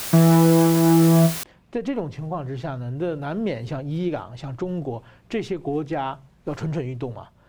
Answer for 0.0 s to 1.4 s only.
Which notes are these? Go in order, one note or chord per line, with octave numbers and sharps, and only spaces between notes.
E3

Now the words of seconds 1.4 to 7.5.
在这种情况之下呢，那难免像伊朗、像中国这些国家要蠢蠢欲动啊。